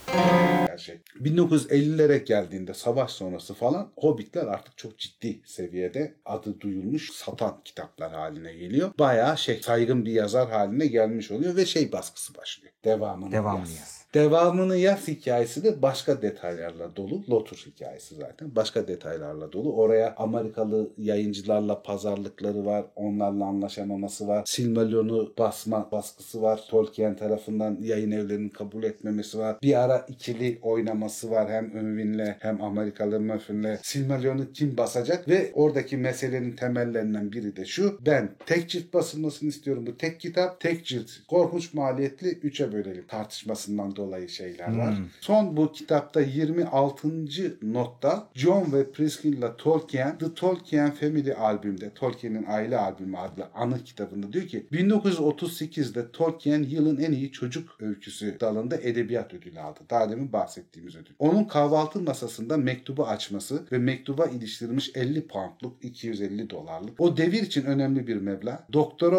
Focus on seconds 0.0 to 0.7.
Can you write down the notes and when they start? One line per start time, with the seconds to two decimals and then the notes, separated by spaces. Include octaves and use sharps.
0.08 C4
0.13 F#3
0.18 F3
0.23 D3
0.27 B3